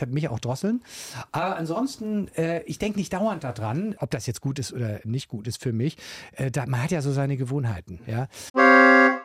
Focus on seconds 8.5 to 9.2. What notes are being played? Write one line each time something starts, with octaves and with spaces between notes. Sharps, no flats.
C4 G4 C#5 F5